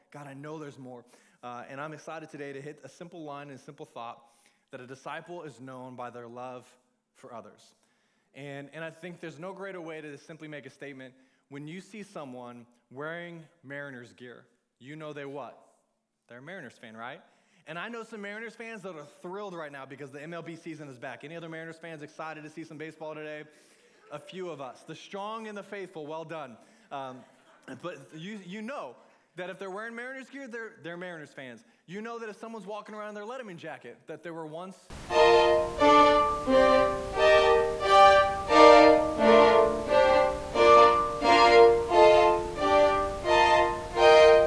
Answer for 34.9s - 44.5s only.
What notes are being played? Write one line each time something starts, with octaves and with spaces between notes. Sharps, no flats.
F4 A#4 D#5 A5
D4 A4 D5
C4 G4 D5
G4 A#4 D#5 A5
G4 D5 G5
D#4 A#4 D5 F5 A5
A3 D4 F4 A#4
D4 G4 C5
A#3 D4 F4 A#4 D5
A#3 D4 F4 A#4 F5
F4 A4 D#5 A5
D4 G4 D5
F4 A#4 D#5 A5
F4 A#4 D#5 G5